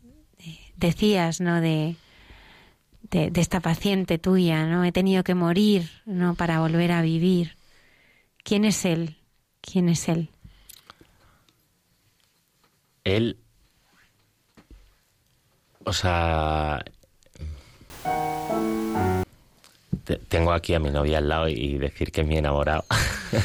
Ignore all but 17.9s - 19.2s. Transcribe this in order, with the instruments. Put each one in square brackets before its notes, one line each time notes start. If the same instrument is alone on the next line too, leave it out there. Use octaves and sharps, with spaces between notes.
[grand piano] D#3 [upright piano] D#5 F#5
[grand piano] A3 E4 [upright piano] E5 G#5
[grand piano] F#2 [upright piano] F#5 A5